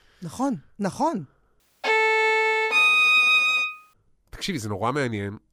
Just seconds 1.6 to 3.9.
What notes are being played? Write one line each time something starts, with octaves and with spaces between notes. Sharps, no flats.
A4
D#6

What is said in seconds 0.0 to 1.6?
נכון, נכון.